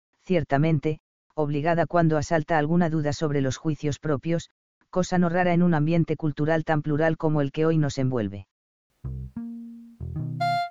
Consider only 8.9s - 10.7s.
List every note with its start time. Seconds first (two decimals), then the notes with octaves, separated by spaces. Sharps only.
9.05 C2
9.37 A#3
10.01 E1
10.16 B2 D#3
10.41 F5